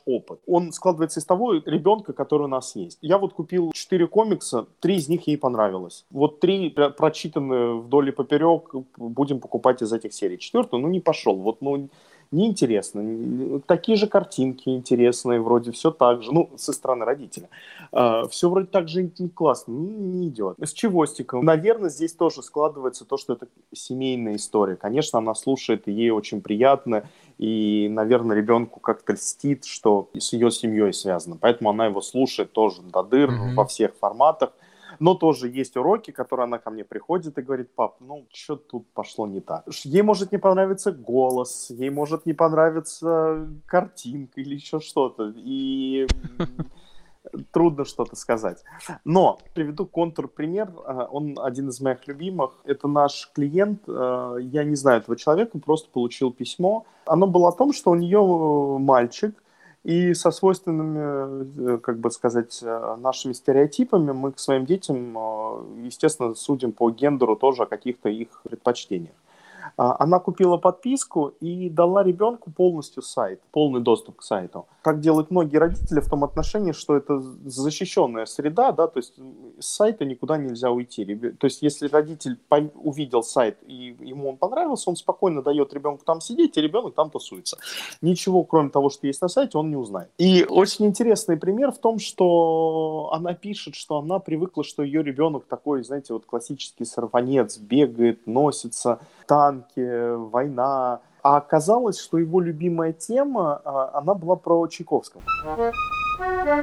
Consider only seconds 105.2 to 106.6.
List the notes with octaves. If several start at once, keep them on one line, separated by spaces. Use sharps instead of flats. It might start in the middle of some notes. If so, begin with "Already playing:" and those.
E6
D#3
A#3
D#6
D#6
F#4
D4